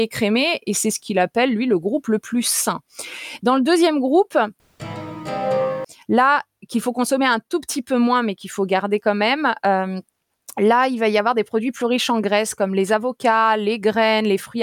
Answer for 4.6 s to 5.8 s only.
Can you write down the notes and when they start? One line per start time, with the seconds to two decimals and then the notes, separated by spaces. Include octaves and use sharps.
4.80 G#2 E3
4.96 D#4
5.25 G3 G#3 C4
5.51 D#3 G4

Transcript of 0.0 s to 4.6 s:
écrémés, et c'est ce qu'il appelle, lui, le groupe le plus sain. Dans le deuxième groupe,